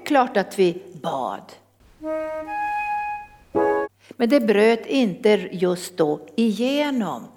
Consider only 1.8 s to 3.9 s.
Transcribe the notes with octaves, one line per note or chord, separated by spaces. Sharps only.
D#4
G#5
E4 G#4 B4 C#5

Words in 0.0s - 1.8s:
klart att vi bad.